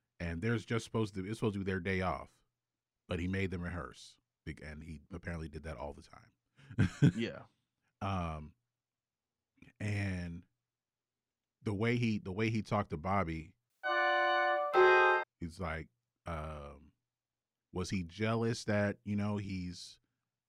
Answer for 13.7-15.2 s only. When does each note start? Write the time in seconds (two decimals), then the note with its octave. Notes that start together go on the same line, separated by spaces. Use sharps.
13.85 F4 D5 F#5
14.74 F#4 G#4 A4 C5 D#5 G5 A#5 E6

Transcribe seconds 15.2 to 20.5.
he's like, um, was he jealous that you know he's